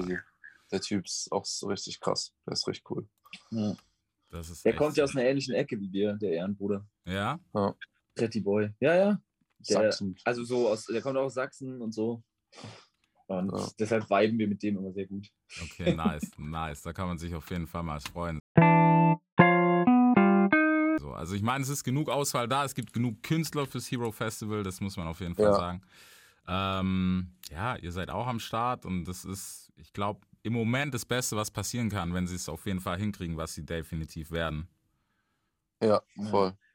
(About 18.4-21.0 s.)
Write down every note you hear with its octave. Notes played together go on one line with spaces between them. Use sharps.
E3 D4
F3 F4 C#5 F5
B3
G3 F4
D#4